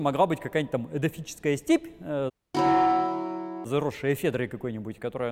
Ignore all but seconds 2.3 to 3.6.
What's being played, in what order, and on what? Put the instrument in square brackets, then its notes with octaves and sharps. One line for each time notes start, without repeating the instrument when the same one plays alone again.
[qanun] F#3 E4 F#4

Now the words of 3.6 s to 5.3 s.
заросшая федрой какой-нибудь, которая,